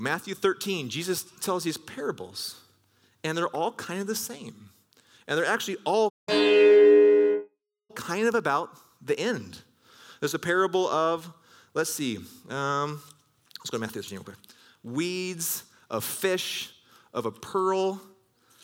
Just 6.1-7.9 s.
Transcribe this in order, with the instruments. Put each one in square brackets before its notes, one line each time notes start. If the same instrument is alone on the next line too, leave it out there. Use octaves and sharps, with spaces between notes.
[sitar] G2 G#3